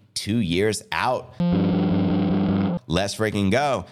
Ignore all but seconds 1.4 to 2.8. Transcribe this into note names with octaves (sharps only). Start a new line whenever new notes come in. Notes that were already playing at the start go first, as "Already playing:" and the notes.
Already playing: F3
G2
G2
G2
G2
G2
G2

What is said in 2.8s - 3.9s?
Let's freaking go.